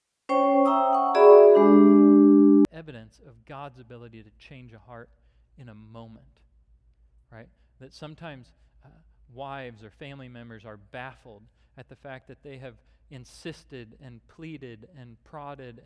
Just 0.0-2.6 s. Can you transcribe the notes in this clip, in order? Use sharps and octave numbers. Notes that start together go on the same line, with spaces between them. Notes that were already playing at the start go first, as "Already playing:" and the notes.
C#4 C5 C#5 G5 C#6
E5 G5 A#5 D#6 E6
F#5 C#6
F#4 G#4 D5 E5 B5
G#3 D4 G4